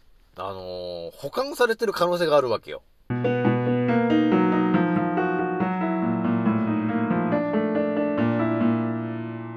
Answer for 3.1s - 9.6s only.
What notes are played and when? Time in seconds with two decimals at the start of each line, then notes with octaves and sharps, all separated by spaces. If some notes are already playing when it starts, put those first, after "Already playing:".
Already playing: B2
3.24 B3
3.45 B2
3.66 B3
3.88 A#3
4.10 D#4
4.32 F#3
4.52 D#4
4.74 F3
4.96 F3
5.17 F#4
5.39 F#4
5.60 F#3
5.81 E4
6.02 A#2
6.24 A#2
6.46 A2
6.67 D#4
6.89 A#3
7.10 F3
7.32 D4
7.53 A3
7.75 D4
7.96 D4
8.18 A#2
8.39 E4
8.61 A#2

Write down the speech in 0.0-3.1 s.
あのー、保管されてる可能性があるわけよ。